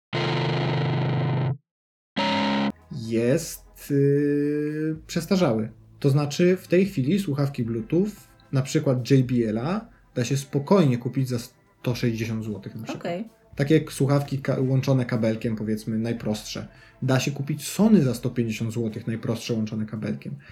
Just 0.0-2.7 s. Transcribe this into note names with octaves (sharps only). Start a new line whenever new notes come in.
C3 D#3 F4 A4
G#3 C#4 C#5 A#5